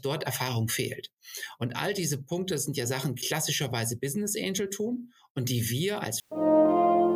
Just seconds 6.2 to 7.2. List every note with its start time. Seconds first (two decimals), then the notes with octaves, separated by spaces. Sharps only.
6.32 A2 F3 D#4
6.65 F4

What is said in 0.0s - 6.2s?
dort Erfahrung fehlt? Und all diese Punkte sind ja Sachen klassischerweise Business Angel tun und die wir als